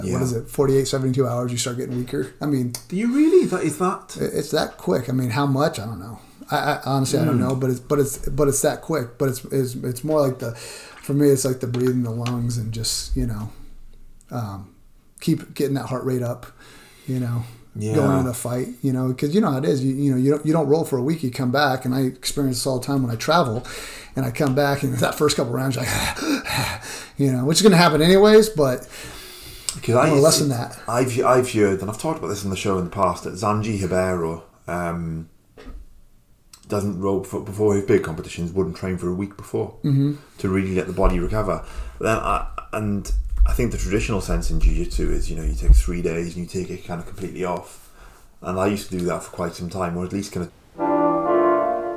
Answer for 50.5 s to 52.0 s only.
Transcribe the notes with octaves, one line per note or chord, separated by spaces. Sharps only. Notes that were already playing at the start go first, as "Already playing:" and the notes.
E3 G3 D4 F4
A#2 A3 D4 F4